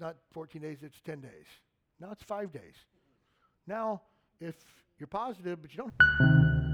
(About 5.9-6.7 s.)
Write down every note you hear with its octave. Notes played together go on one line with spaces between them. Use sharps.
D2 F#6
C3 D#3
D2